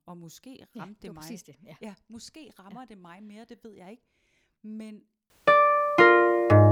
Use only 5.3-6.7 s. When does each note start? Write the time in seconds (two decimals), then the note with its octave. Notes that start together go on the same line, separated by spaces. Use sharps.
5.47 D5
5.98 F4 A#4
6.50 G#2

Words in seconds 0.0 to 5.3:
Og måske ramte ja, det, mig. det, ja. ja. måske rammer ja. det mig mere, det ved jeg ikke. Men